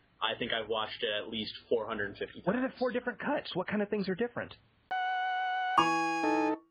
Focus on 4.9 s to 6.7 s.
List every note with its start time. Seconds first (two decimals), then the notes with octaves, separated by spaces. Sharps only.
4.91 F#5
5.77 E3 G#5 C#6 F7
6.23 D#4 A4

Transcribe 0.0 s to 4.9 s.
I think I've watched it at least 450 times. What are the four different cuts? What kind of things are different?